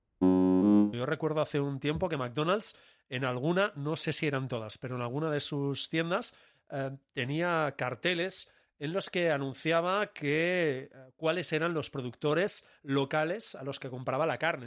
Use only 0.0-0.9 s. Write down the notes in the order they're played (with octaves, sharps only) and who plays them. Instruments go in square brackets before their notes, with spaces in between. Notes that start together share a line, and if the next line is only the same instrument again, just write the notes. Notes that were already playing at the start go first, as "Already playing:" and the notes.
[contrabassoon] F#2
G#2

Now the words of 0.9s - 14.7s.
Yo recuerdo hace un tiempo que McDonald's, en alguna, no sé si eran todas, pero en alguna de sus tiendas eh, tenía carteles en los que anunciaba que eh, cuáles eran los productores locales a los que compraba la carne.